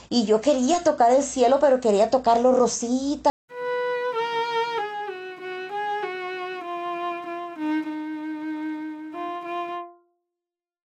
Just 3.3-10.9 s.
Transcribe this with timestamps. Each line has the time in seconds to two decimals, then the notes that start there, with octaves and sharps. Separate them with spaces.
3.54 B4
4.15 A#4
4.77 G#4
5.08 F#4
5.40 F#4
5.72 G#4
6.03 F#4
6.65 F4
7.27 F4
7.58 D#4
7.89 D#4
9.14 F4
9.45 F4